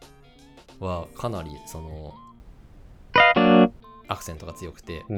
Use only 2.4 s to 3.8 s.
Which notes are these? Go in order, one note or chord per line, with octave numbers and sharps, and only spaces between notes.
B4 D#5 F5
F#3 A#3 D4 D5